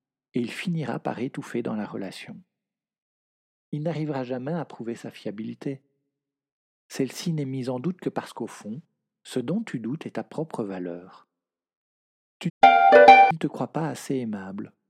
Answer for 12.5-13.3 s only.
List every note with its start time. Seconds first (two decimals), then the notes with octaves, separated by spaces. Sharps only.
12.63 F5 G5
12.92 B4 D5
13.08 G5